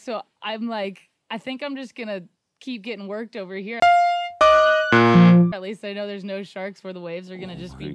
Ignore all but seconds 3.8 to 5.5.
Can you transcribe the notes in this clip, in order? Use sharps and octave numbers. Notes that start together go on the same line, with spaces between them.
F5
D#5 D6 F#6
A#2
F3